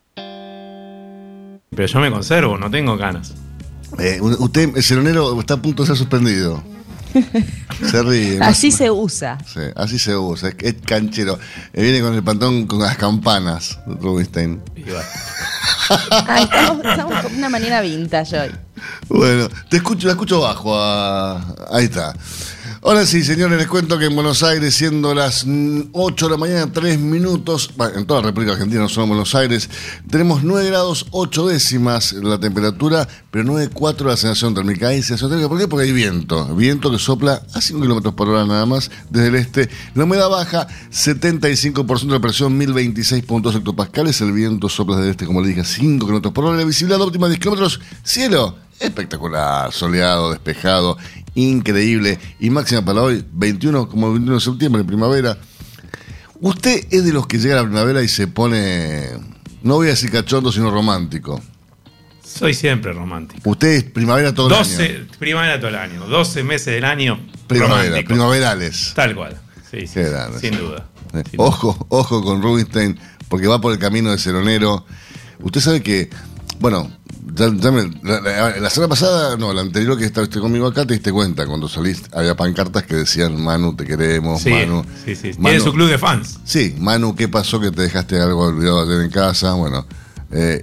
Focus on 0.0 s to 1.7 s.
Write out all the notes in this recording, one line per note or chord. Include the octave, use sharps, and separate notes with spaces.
G3 F4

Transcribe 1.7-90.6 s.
pero yo me conservo, no tengo ganas. Eh, usted, el ceronero, está a punto de ser suspendido. Se ríe. Así se usa. Sí, así se usa, es, es canchero. Eh, viene con el pantón con las campanas, Rubinstein. Estamos, estamos con una manera vintage hoy. Bueno, te escucho, la escucho bajo. a- ahí está. Ahora sí, señores, les cuento que en Buenos Aires, siendo las mm, 8 de la mañana, 3 minutos, bueno, en toda la República Argentina, no solo en Buenos Aires, tenemos 9 grados 8 décimas la temperatura, pero 9,4 la sensación térmica. Hay sensación térmica, ¿por qué? Porque hay viento, viento que sopla a 5 kilómetros por hora nada más desde el este. La humedad baja, 75% de presión, 1026 puntos hectopascales. El viento sopla desde el este, como le dije, a 5 kilómetros por hora. La visibilidad óptima 10 kilómetros. Cielo espectacular, soleado, despejado, increíble. Y máxima para hoy, 21, como el 21 de septiembre, primavera. Usted es de los que llega a la primavera y se pone, no voy a decir cachondo, sino romántico. soy siempre romántico. Usted es primavera todo el 12, año. primavera todo el año. 12 meses del año. Primavera, romántico. primaverales. Tal cual. Sí, sí, grande. sin duda. Eh, Sin duda. Ojo, ojo con Rubinstein, porque va por el camino de Ceronero. Usted sabe que, bueno, Ya- ya me- la, la- la semana pasada, no, la anterior que estuviste conmigo acá, te diste cuenta, cuando saliste, había pancartas que decían, Manu, te queremos, Sí, Manu. sí, sí. Tiene su club de fans. Sí, Manu, ¿qué pasó que te dejaste algo olvidado ayer en casa? Bueno, eh,